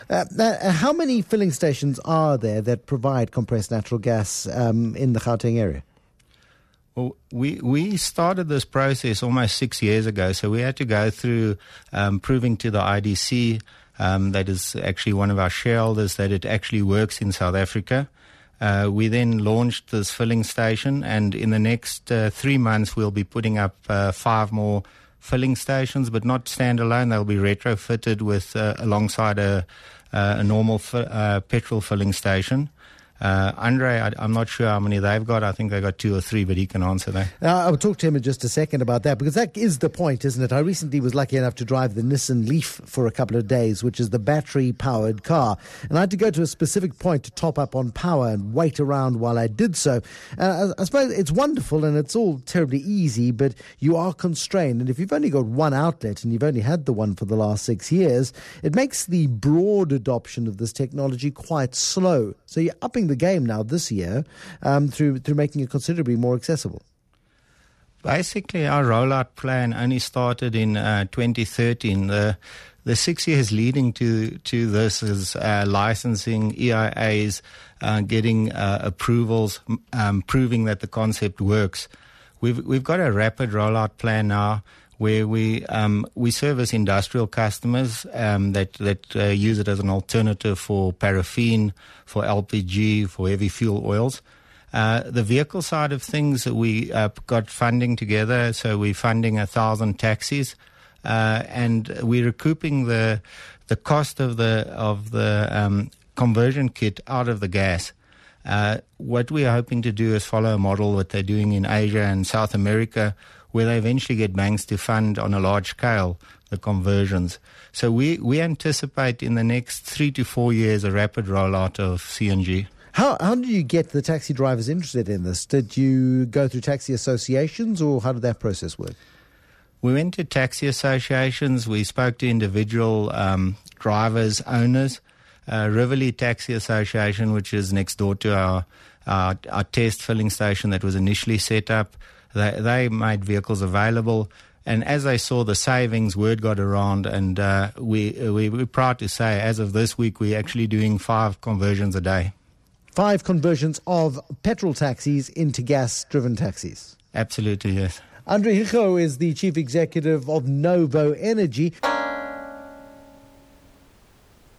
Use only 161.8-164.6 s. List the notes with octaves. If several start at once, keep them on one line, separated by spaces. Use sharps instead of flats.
G#3 A#3 C#4 D4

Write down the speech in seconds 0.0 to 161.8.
Uh, uh, how many filling stations are there that provide compressed natural gas um, in the Gauteng area? Well, we we started this process almost six years ago, so we had to go through um, proving to the IDC um, that is actually one of our shareholders that it actually works in South Africa. Uh, we then launched this filling station, and in the next uh, three months, we'll be putting up uh, five more filling stations, but not standalone. They'll be retrofitted with uh, alongside a, uh, a normal uh, petrol filling station. Uh, Andre, I, am not sure how many they've got. I think they got two or three, but he can answer that. Uh, I'll talk to him in just a second about that because that is the point, isn't it? I recently was lucky enough to drive the Nissan Leaf for a couple of days, which is the battery powered car. And I had to go to a specific point to top up on power and wait around while I did so. Uh, I, I suppose it's wonderful and it's all terribly easy, but you are constrained. And if you've only got one outlet and you've only had the one for the last six years, it makes the broad adoption of this technology quite slow. So you're upping the game now this year um, through through making it considerably more accessible. Basically, our rollout plan only started in uh, 2013. The the six years leading to to this is uh, licensing, EIAs, uh, getting uh, approvals, um, proving that the concept works. We've we've got a rapid rollout plan now where we um, we service industrial customers um, that that uh, use it as an alternative for paraffin, for LPG, for heavy fuel oils. Uh, the vehicle side of things, we uh, got funding together, so we're funding a thousand taxis, uh, and we're recouping the the cost of the of the um, conversion kit out of the gas. Uh, what we're hoping to do is follow a model that they're doing in Asia and South America, where they eventually get banks to fund on a large scale the conversions. So we, we anticipate in the next three to four years a rapid rollout of CNG. How, how did you get the taxi drivers interested in this? Did you go through taxi associations or how did that process work? We went to taxi associations. We spoke to individual um, drivers, owners. Uh, Riverlea Taxi Association, which is next door to our, our, our test filling station that was initially set up. They, they made vehicles available. And as they saw the savings, word got around, and uh, we, we, we're proud to say, as of this week, we're actually doing five conversions a day. five conversions of petrol taxis into gas driven taxis. Absolutely, yes. Andre Hugo is the chief executive of Novo Energy.